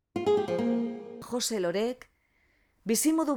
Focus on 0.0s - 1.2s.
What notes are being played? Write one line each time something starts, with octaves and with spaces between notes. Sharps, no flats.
F4
G#4
G4
F3
A#3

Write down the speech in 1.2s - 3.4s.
Jose lorek, bizimodu